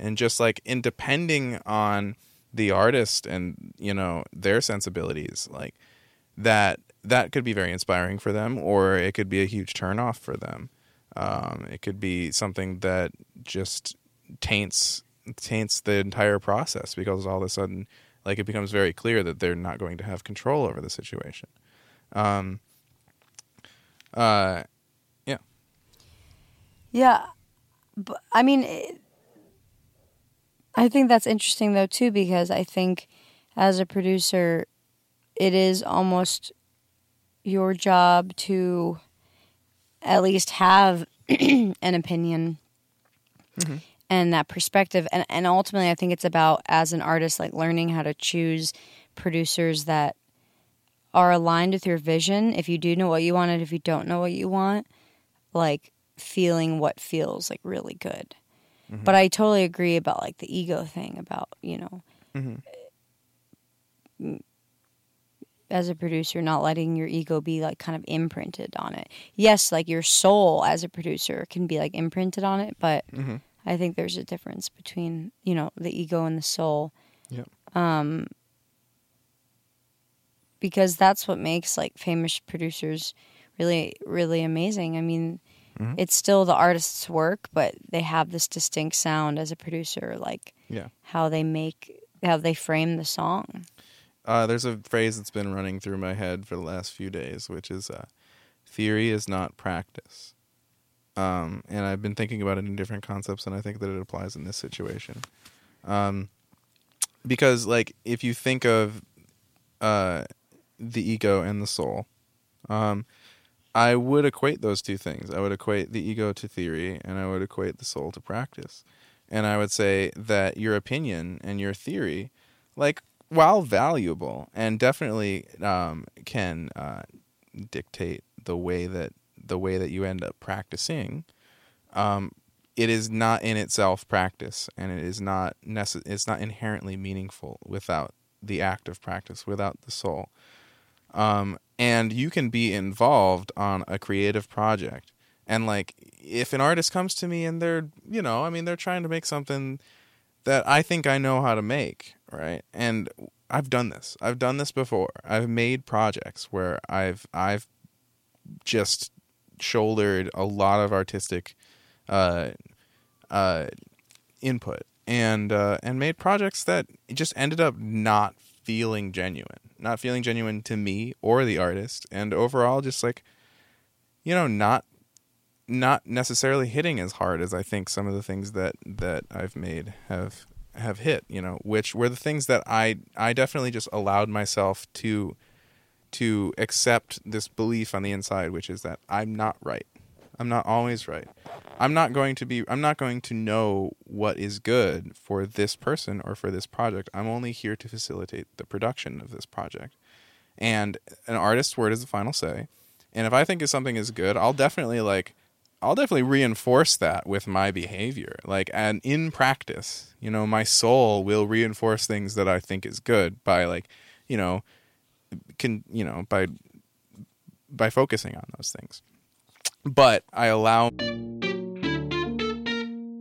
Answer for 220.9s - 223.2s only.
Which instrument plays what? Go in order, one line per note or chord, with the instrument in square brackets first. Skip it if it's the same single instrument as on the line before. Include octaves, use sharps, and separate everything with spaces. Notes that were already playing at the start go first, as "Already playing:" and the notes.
Already playing: [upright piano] B1
[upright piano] A#2 [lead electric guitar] D5
[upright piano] F#3 [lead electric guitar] G4
[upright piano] D2 [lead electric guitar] E4
[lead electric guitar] F4
[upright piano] A#3
[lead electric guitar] A4
[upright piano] A#3 [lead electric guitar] A#4